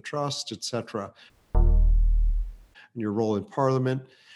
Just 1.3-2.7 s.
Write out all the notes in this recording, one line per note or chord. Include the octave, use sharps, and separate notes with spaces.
D#1